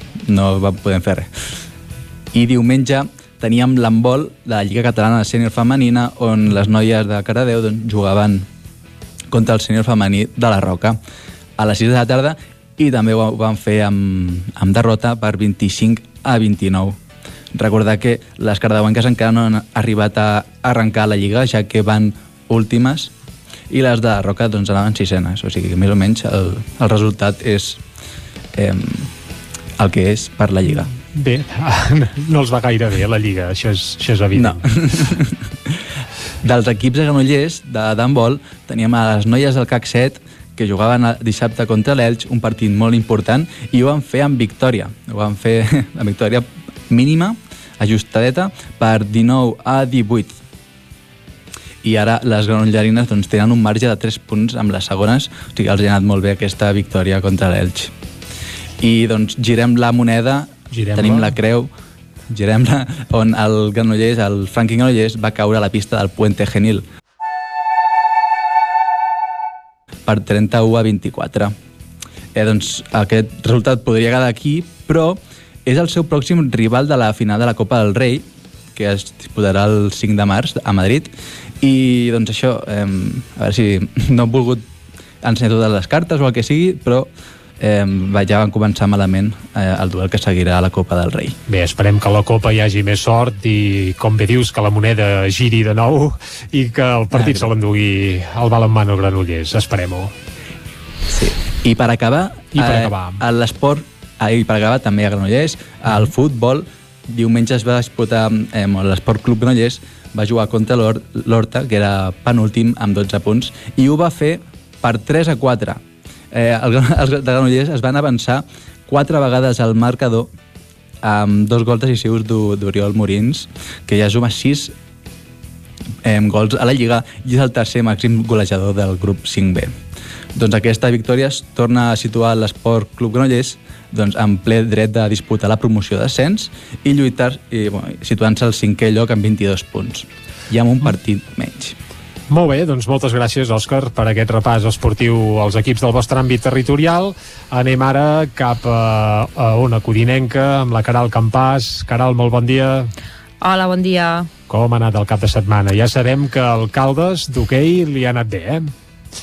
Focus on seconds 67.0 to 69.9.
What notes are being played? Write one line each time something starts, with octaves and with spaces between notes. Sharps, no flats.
F#5 A5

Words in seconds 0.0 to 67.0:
no van poder fer res i diumenge teníem l'handbol de la Lliga Catalana de Sènior Femenina on les noies de Caradeu doncs, jugaven contra el sènior femení de la Roca a les 6 de la tarda i també ho van fer amb, amb derrota per 25 a 29. Recordar que les cardeuenques encara no han arribat a arrencar la Lliga, ja que van últimes i les de Roca doncs, anaven sisenes, o sigui que més o menys el, el resultat és eh, el que és per la Lliga. Bé, no els va gaire bé la Lliga, això és, això és evident. No. Dels equips de Granollers, de d'handbol, teníem a les noies del CAC 7 que jugaven dissabte contra l'Elx, un partit molt important, i ho van fer amb victòria. Ho van fer amb victòria mínima, ajustadeta, per 19 a 18. I ara les granollerines doncs, tenen un marge de 3 punts amb les segones, o sigui, els ha anat molt bé aquesta victòria contra l'Elx. I doncs girem la moneda, girem tenim la creu, girem-la, on el Granollers, el Franklin Granollers, va caure a la pista del Puente Genil